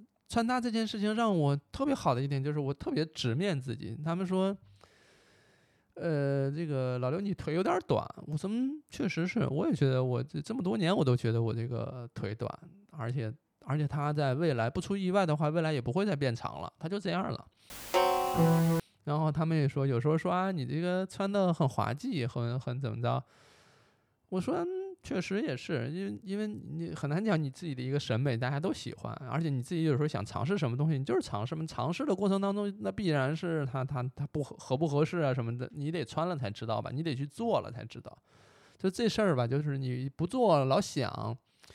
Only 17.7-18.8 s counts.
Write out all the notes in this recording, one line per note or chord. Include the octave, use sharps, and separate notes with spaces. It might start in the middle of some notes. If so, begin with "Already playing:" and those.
F#3 C4
E3